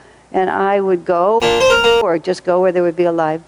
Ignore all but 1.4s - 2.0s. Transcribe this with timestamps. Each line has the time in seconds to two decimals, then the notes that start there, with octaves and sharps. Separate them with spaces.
1.42 A#2 D4
1.61 C5
1.70 A#4
1.84 A#3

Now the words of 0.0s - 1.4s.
and I would go